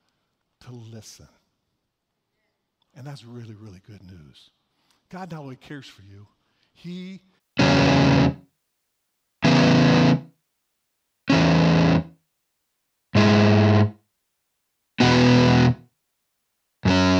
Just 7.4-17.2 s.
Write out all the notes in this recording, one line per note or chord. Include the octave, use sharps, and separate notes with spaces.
E2 C#3 F#3 C#4
C#3 E3 B3
E2 E3 C#4
G#2 G#3 E4
E2 B2 B3 F#4
F#2 F#3 C#4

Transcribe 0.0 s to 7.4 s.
to listen. And that's really, really good news. God not only cares for you, He